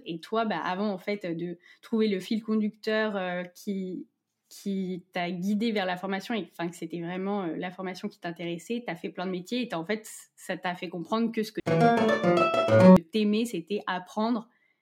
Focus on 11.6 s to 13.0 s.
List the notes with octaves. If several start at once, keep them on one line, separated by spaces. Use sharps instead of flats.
E3
A#3
A3
D5
F3
E5
E5
A2
F#3